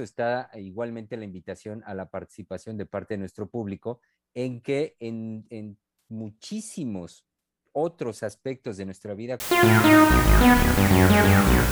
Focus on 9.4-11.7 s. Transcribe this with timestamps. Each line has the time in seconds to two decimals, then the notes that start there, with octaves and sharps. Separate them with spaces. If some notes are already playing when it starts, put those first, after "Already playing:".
9.51 F4
9.63 A2
9.84 D#4
10.10 B1
10.24 G#1
10.41 B3
10.57 D1
10.77 G2
10.91 F#2
11.10 G#3
11.24 G2
11.47 B1